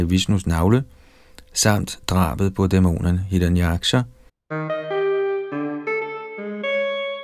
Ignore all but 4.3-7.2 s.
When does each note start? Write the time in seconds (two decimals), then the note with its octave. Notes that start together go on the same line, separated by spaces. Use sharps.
4.51 D#3
4.70 D#5
4.91 G4
5.52 D3
5.87 A4
6.01 A4
6.38 G#3
6.63 C#5